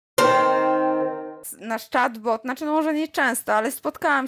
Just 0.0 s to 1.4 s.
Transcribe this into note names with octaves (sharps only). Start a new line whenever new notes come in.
D#3 C4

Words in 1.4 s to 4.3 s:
nasz chatbot, znaczy no może nie często, ale spotkałam